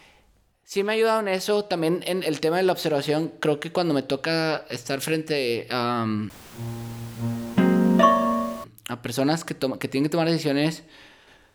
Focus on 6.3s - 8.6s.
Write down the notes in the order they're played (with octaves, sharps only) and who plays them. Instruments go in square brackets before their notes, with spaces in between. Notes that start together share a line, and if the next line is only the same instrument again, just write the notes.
[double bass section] A#2
A#2
[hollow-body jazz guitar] F#3 G#3 C4 [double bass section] A#3
[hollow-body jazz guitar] C#5 D5 [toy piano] E5 C#6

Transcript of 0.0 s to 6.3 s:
Sí me ha ayudado en eso. También en el tema de la observación, creo que cuando me toca estar frente a,